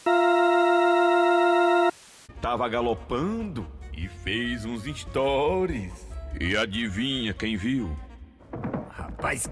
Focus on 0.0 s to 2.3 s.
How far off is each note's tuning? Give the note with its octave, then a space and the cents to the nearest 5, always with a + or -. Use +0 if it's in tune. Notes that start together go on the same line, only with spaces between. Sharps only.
F4 +0 E5 +15 A#5 +0